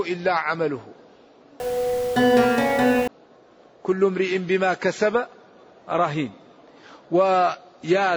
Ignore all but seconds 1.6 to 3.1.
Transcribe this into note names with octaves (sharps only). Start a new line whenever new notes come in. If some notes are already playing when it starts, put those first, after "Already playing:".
Already playing: B3
B3
A#3
C#4
B3